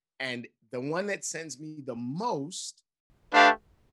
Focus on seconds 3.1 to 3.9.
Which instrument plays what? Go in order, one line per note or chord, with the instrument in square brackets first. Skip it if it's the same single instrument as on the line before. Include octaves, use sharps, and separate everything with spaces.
[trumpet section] A3 D4 G4 B4 F5